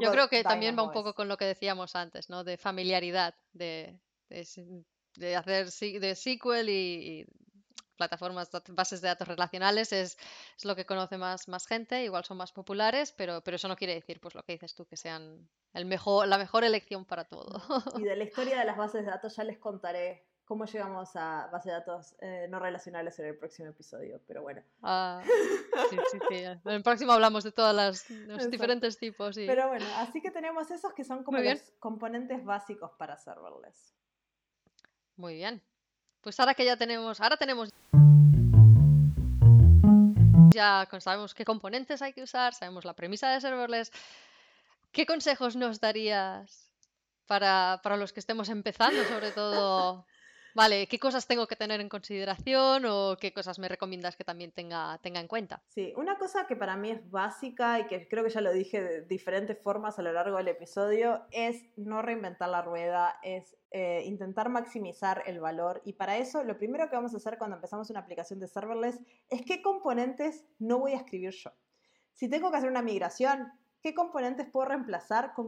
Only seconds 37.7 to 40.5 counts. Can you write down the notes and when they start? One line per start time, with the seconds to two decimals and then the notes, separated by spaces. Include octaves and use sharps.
37.94 D3
38.33 A#1
38.53 A2
38.76 D2
39.17 B1
39.42 A#2
39.59 E2
39.84 G#3
40.16 A1
40.34 E3